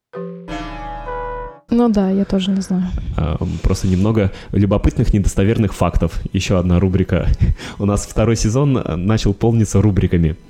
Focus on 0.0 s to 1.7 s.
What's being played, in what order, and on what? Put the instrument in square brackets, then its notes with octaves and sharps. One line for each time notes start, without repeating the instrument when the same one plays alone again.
[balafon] F3 G4 B4
[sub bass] D#1 [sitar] C#3 E3 D4 [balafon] D#4 F5
[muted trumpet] B4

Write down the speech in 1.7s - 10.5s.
ну да, я тоже не знаю. Просто немного любопытных недостоверных фактов. Еще одна рубрика. У нас второй сезон а, начал полниться рубриками.